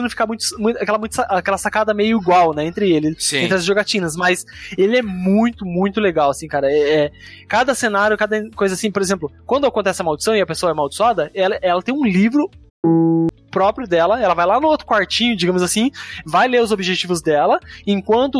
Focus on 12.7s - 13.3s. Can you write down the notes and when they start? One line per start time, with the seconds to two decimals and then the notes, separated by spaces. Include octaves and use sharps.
12.84 E3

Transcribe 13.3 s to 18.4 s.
próprio dela, ela vai lá no outro quartinho, digamos assim, vai ler os objetivos dela, enquanto